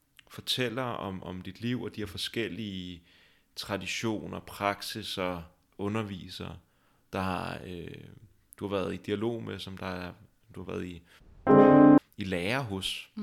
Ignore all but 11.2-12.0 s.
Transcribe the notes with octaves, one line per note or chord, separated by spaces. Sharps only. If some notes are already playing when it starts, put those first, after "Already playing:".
D3 G#3 C4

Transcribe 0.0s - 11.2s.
fortæller om, om dit liv og de her forskellige traditioner, praksiser, undervisere, der har... Øh, du har været i dialog med, som der er, du har været i,